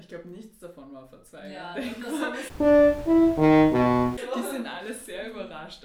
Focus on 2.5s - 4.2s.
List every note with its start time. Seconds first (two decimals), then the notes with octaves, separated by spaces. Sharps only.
2.60 D4
3.07 E4
3.37 D#3
3.73 B2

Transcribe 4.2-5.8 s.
Die sind alle sehr überrascht.